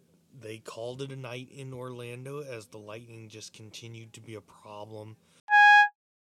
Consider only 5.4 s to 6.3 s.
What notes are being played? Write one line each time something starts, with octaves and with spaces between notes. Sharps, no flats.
G#5